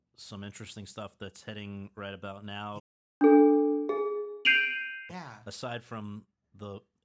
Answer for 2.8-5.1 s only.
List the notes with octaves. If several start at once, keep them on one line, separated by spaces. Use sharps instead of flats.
D4 A4
G#4
G6 C7 D7 D#7 F7 F#7